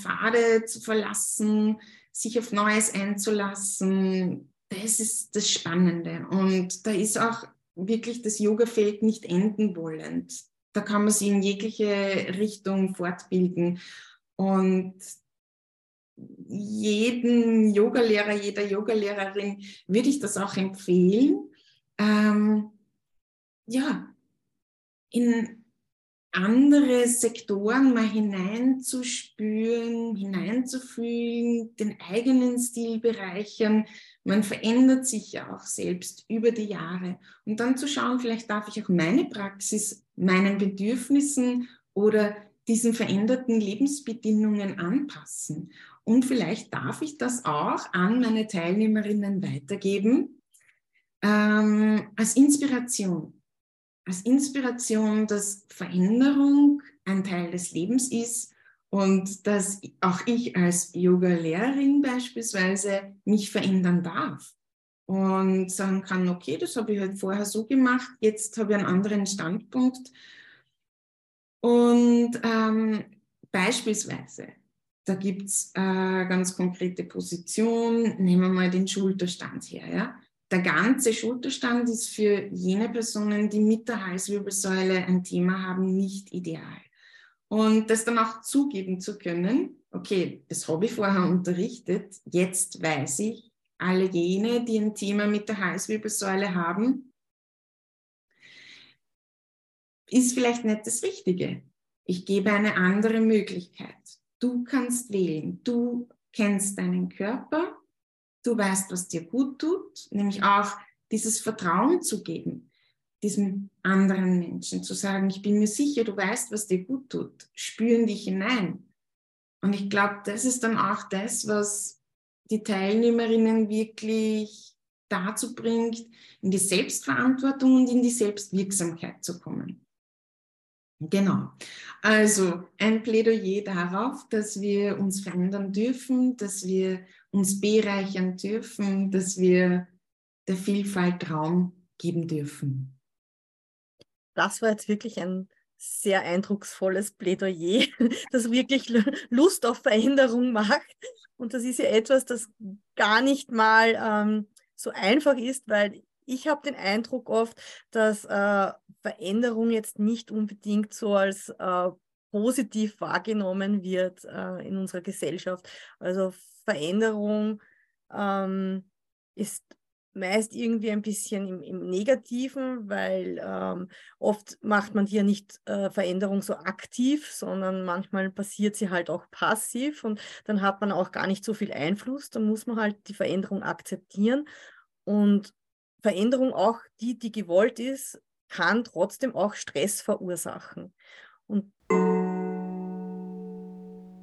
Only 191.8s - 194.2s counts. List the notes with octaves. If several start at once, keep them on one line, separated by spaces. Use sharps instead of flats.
F#3 D#4 F#4 A4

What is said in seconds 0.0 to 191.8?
Pfade zu verlassen, sich auf Neues einzulassen, das ist das Spannende. Und da ist auch wirklich das Yoga-Feld nicht enden wollend. Da kann man sich in jegliche Richtung fortbilden. Und jeden Yogalehrer, jeder Yogalehrerin würde ich das auch empfehlen, ähm, ja, in andere Sektoren mal hineinzuspüren, hineinzufühlen, den eigenen Stil bereichern. Man verändert sich ja auch selbst über die Jahre. Und dann zu schauen, vielleicht darf ich auch meine Praxis meinen Bedürfnissen oder diesen veränderten Lebensbedingungen anpassen. Und vielleicht darf ich das auch an meine Teilnehmerinnen weitergeben ähm, als Inspiration. Als Inspiration, dass Veränderung ein Teil des Lebens ist und dass auch ich als Yoga-Lehrerin beispielsweise mich verändern darf und sagen kann, okay, das habe ich halt vorher so gemacht, jetzt habe ich einen anderen Standpunkt und ähm, beispielsweise, da gibt's äh, ganz konkrete Position, nehmen wir mal den Schulterstand her. Ja? Der ganze Schulterstand ist für jene Personen, die mit der Halswirbelsäule ein Thema haben, nicht ideal. Und das dann auch zugeben zu können, okay, das habe ich vorher unterrichtet, jetzt weiß ich, alle jene, die ein Thema mit der Halswirbelsäule haben, ist vielleicht nicht das Richtige. Ich gebe eine andere Möglichkeit. Du kannst wählen. Du kennst deinen Körper. Du weißt, was dir gut tut, nämlich auch dieses Vertrauen zu geben, diesem anderen Menschen, zu sagen, ich bin mir sicher, du weißt, was dir gut tut. Spüren dich hinein. Und ich glaube, das ist dann auch das, was die Teilnehmerinnen wirklich dazu bringt, in die Selbstverantwortung und in die Selbstwirksamkeit zu kommen. Genau. Also ein Plädoyer darauf, dass wir uns verändern dürfen, dass wir uns bereichern dürfen, dass wir der Vielfalt Raum geben dürfen. Das war jetzt wirklich ein sehr eindrucksvolles Plädoyer, das wirklich Lust auf Veränderung macht. Und das ist ja etwas, das gar nicht mal ähm, so einfach ist, weil ich habe den Eindruck oft, dass äh, Veränderung jetzt nicht unbedingt so als äh, positiv wahrgenommen wird äh, in unserer Gesellschaft. Also Veränderung ähm, ist meist irgendwie ein bisschen im, im Negativen, weil ähm, oft macht man hier nicht äh, Veränderung so aktiv, sondern manchmal passiert sie halt auch passiv und dann hat man auch gar nicht so viel Einfluss. Dann muss man halt die Veränderung akzeptieren und Veränderung auch die, die gewollt ist, kann trotzdem auch Stress verursachen. Und